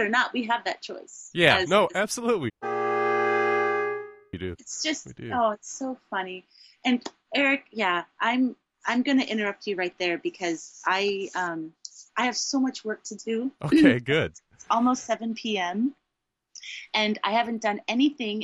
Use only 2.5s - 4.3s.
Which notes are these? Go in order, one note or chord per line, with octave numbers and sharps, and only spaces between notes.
A#2 G4 G#4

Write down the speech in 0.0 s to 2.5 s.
or not, we have that choice. Yeah, as, no, absolutely